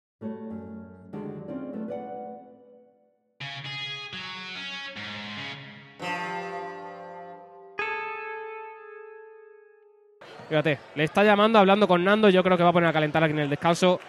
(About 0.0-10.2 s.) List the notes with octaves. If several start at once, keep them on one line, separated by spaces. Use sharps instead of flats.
G3 A3 F#4 C#5
F#2
D3 D#3 F#3 G#3 D4 G4
C4 C#4 D#4 F4 D5
E3 F#3 A3 B3
B4 D5 F#5
C#3
G#4
F#3
C#4
G#2
C#3
G2 F3
G#4 A4